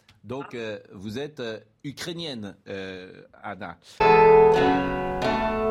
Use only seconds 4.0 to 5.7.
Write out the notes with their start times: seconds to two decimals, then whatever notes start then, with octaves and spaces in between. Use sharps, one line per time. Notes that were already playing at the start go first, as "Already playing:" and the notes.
Already playing: E2 B2 G#3 B3 A4
4.54 C#3 F#3 B3
5.22 B2 A3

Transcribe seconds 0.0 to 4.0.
donc euh, vous êtes euh, ukrainienne, Anna.